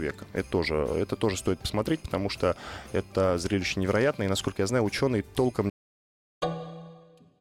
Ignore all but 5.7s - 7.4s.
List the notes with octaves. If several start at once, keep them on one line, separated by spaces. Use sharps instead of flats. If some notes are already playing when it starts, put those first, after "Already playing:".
E3 C#5 D5 F#5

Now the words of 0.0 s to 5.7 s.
века. Это тоже, это тоже стоит посмотреть, потому что это зрелище невероятное. И, насколько я знаю, ученые толком